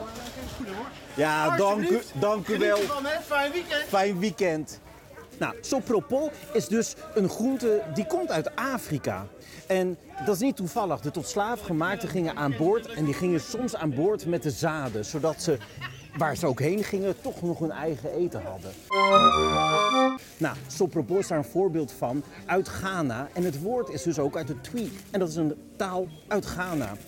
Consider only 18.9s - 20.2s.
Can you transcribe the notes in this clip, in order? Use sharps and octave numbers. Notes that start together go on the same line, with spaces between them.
G3 C6
D#2 D#6
D#2 D6
D#3
G#3
C4